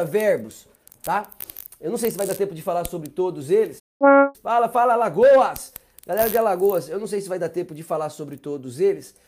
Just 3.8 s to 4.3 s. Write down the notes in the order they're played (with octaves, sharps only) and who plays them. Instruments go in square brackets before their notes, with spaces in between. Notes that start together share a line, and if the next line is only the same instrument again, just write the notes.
[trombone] C#4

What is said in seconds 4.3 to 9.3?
Fala, fala, Lagoas! Galera de Alagoas, eu não sei se vai dar tempo de falar sobre todos eles,